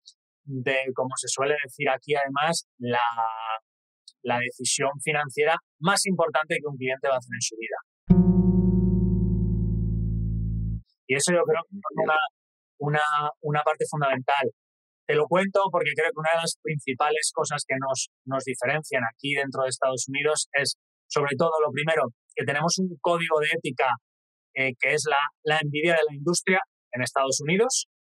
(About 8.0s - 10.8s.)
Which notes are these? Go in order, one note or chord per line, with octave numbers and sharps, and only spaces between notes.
A1 F3 F#3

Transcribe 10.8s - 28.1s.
Y eso yo creo que es una, una, una parte fundamental. Te lo cuento porque creo que una de las principales cosas que nos, nos diferencian aquí dentro de Estados Unidos es, sobre todo, lo primero, que tenemos un código de ética eh, que es la, la envidia de la industria. en Estados Unidos.